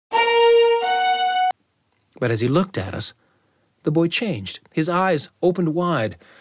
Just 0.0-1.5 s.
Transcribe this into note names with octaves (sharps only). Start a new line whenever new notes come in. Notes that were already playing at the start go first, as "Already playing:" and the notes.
A#4
F#5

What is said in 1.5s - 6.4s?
But as he looked at us, the boy changed. His eyes opened wide,